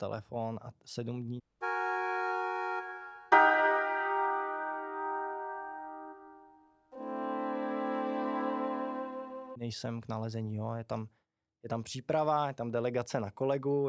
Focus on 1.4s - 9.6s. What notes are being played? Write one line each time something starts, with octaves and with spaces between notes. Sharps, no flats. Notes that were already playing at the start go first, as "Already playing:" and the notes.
F#4 A#4 G#5
D#4 G4 A#4 F#5
A3 C4 D4 E4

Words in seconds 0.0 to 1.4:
telefon a sedm dní